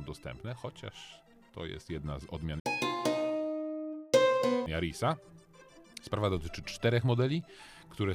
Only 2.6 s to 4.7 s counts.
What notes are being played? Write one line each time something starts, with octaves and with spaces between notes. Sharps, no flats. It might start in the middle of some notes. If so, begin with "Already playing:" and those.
G#5
F4
D#4
C5
B3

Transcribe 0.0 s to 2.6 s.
dostępne, chociaż to jest jedna z odmian